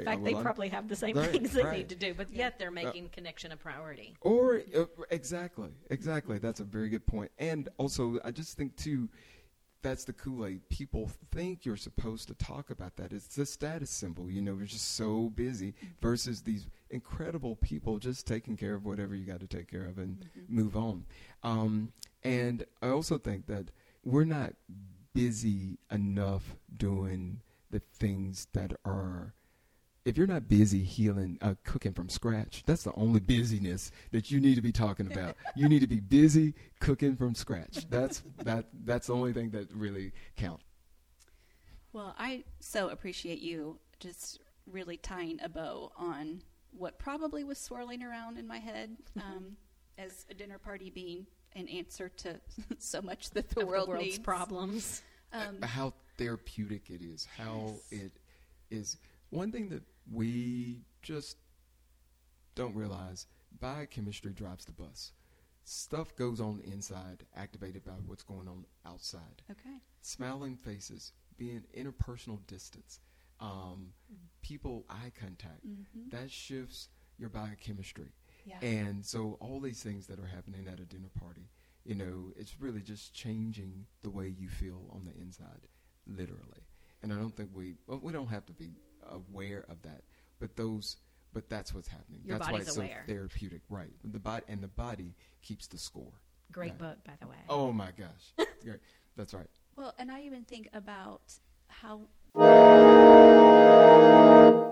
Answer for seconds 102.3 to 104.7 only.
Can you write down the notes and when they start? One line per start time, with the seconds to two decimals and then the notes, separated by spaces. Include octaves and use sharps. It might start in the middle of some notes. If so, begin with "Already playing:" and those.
102.37 E3 A#3 D#4 G#4